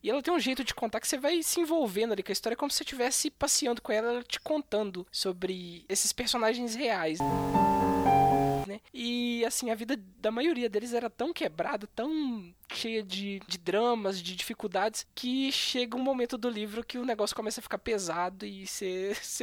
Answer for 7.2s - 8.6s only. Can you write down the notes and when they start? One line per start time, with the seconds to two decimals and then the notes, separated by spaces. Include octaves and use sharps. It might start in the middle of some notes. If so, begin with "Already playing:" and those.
Already playing: C#3 A5
7.29 F#2
7.54 G3 A5
7.80 F#2
8.05 C#3 G5
8.31 C#3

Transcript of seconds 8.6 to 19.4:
né? E assim, a vida da maioria deles era tão quebrada, tão cheia de, de dramas, de dificuldades, que chega um momento do livro que o negócio começa a ficar pesado e você